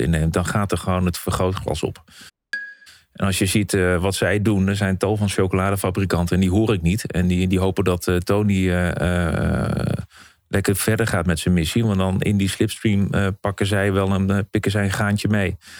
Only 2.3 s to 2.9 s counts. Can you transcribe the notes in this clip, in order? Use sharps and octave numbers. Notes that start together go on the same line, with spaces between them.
G#6